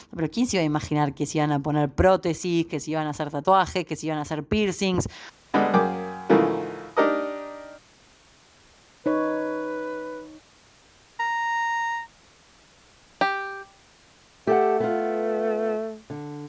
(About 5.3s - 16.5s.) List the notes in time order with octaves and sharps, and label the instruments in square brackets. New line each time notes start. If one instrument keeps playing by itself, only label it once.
[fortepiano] D3 G3 G#3 B3 D4
F#2 A#3 G#4 G5 D6
G#2 C#3 E3 F3 A3 A#3
D4 D#4 G4 A#4 D5 D#5
[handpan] D#4 C#5 [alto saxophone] B4
[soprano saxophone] A#5
[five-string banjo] G4
[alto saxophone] A3 [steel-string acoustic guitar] G4 A4 F#5
[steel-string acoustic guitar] B3 F4
D3